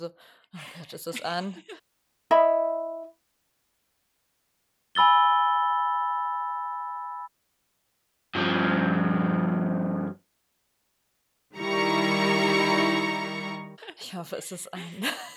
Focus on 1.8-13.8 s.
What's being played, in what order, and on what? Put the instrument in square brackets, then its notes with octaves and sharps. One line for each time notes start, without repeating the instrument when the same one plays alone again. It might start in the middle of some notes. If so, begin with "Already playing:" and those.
[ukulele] E4 D#5 E5 B5
[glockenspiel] G#5 B5 E6 A6 G7
[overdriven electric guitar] G2 F3
[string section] D#3 G3 E4 A#5 C#6